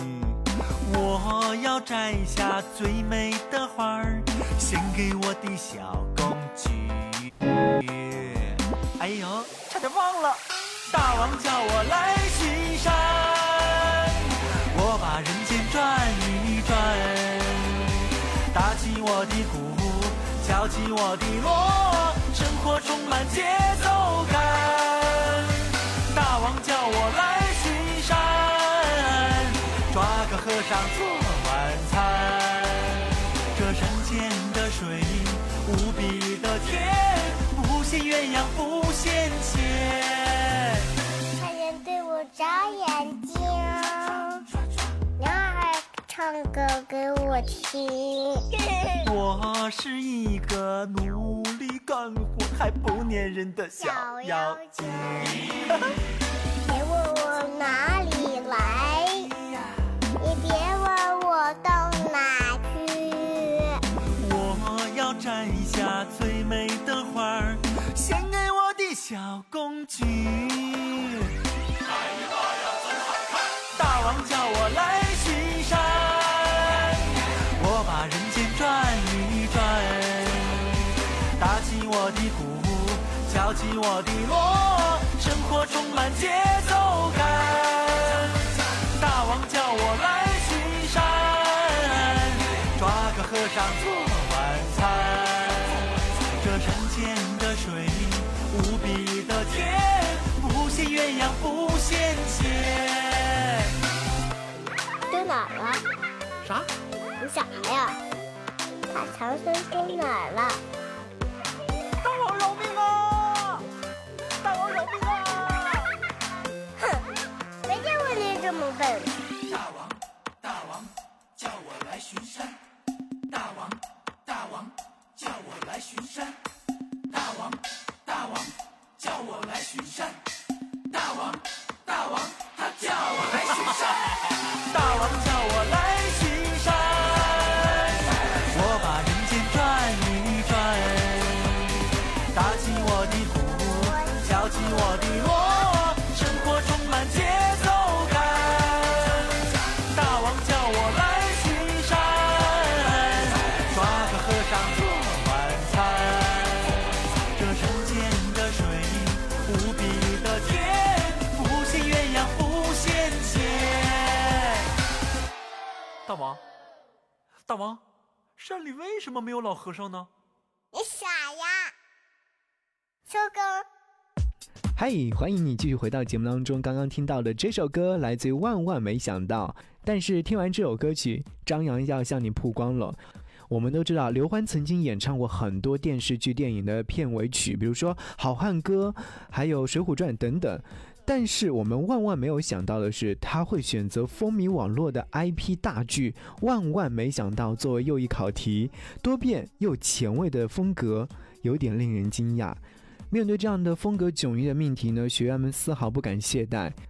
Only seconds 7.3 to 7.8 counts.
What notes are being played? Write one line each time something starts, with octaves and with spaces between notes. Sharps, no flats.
D#2 C#3 G#3 C#4 E4 B4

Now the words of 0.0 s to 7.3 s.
我要摘下最美的花儿，献给我的小。